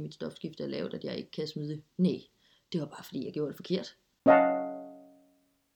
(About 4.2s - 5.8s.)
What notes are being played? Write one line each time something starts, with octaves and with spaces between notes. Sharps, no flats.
C#4 C#5 D#5 F5 F#5 A5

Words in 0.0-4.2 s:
mit stofskifte er lavt, at jeg ikke kan smide. Nej, det var bare, fordi jeg gjorde det forkert.